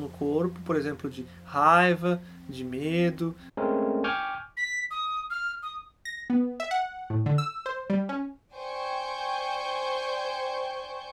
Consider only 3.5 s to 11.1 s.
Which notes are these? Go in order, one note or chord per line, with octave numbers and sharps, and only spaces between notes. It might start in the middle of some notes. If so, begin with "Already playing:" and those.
G#3 A3 C4 C#4 A#4
G5 G#5 C#6 D6 F6 G6
B6
D#6
F6
D#6
A#6
B3
E5
F#5
A2
D3
E6
C5
G3
C#4
C5 D5 G5 G#5 C#6 G6